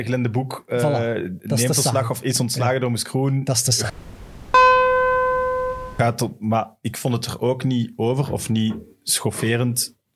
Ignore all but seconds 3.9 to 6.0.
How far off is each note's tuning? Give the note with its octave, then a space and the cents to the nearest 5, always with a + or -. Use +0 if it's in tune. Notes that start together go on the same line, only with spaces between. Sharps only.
C5 -45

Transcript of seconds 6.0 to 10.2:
Gaat op, maar ik vond het er ook niet over of niet schofferend.